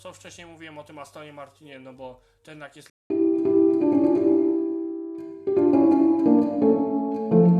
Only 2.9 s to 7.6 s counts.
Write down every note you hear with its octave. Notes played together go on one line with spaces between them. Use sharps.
E4 G4
E4 G4
D4 F4
C#4 E4
D4 F4
E4 G4
G4
D4 F4
C#4 E4
C#4 E4
A#3 D4
A3 C#4
F3 A3